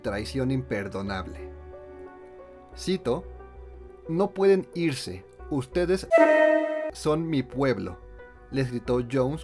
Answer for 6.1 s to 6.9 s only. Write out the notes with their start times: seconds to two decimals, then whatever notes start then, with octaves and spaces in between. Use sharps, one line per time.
6.11 E5
6.19 D#4
6.27 D#5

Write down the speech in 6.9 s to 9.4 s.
son mi pueblo, les gritó Jones